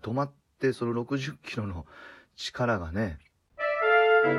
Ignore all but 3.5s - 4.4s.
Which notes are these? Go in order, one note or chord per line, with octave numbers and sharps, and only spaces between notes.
D5 E5
A4 F5
G2 C#3 B3 D#4 E4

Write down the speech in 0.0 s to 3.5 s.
止まって、その60キロの 力がね、